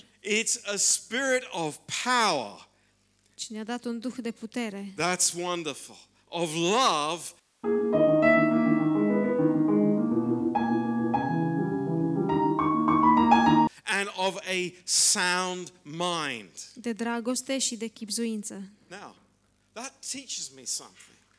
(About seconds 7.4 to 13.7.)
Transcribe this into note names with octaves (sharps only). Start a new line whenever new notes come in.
A#3 G#4
A#3
D#3 D#5
D#3
A#3 E5
D#3
A#3
D#3
D#3
G#3
B3
B3
D#3
D#3
G#3
D#3
A#3
B2
B2
B2
A#3 G#5
B2
A#3
B2
C#3 G#5
E3
C#3
G3
C#3
E3
C#3
G3
D#3 A#5
D#3
D#3 C#6
A#3
D#3 C#6
A#3 B5
A#3 A#5
A#3 G#5
D#3 A#5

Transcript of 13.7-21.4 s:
and of a sound mind. de dragoste și de chipzuință. Now, that teaches me something.